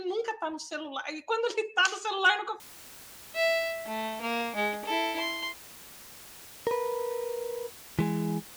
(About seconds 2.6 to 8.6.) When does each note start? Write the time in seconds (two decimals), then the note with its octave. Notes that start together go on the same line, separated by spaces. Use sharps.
3.35 E5
3.85 A3
4.21 A#3
4.55 G#3
4.85 E4 A4
5.19 C6
6.67 A#4 B4
7.99 E3 G#3 G#4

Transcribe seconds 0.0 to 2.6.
nunca está no celular. E quando ele está no celular, nunca